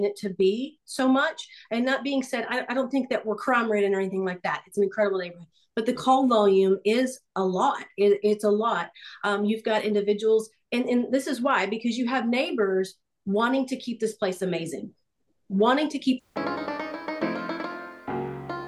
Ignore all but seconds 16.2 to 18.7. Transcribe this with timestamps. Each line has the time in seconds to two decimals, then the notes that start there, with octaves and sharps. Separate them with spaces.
16.36 G2 E3 G#3 C#4 E4
16.47 F4
16.57 D#4
16.68 D4
16.80 D#4
16.94 E4
17.08 D#4
17.21 F3 A3 C4 D#4 E4
17.35 F4
17.49 E4
17.60 E4
17.64 F4
18.07 C#2 C#3 F#3 A#3
18.49 F4